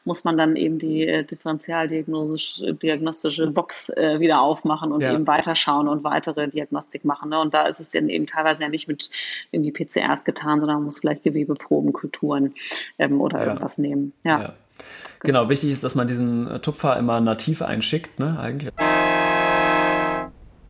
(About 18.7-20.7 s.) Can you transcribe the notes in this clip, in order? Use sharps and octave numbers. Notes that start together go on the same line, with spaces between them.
D#3 F3 C4 D#4 E5 G#5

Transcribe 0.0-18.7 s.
muss man dann eben die äh, differenzialdiagnostische Box äh, wieder aufmachen und ja. eben weiterschauen und weitere Diagnostik machen. Ne? Und da ist es dann eben teilweise ja nicht mit irgendwie PCRs getan, sondern man muss vielleicht Gewebeproben, Kulturen ähm, oder ja. irgendwas nehmen. Ja. Genau, wichtig ist, dass man diesen äh, Tupfer immer nativ einschickt, ne, eigentlich.